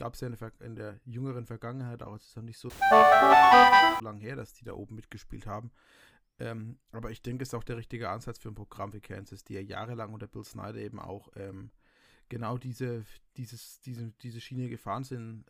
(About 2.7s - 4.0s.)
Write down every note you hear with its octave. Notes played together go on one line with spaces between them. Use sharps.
G5
A3 D5 F#5
E5 G5
C#4 G4
F#5 A5
C#6
B3 G5 B5
G5 B5
E4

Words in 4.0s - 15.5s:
lange her, dass die da oben mitgespielt haben. Ähm, aber ich denke, es ist auch der richtige Ansatz für ein Programm wie Kansas, die ja jahrelang unter Bill Snyder eben auch ähm, genau diese, dieses, diese, diese Schiene gefahren sind.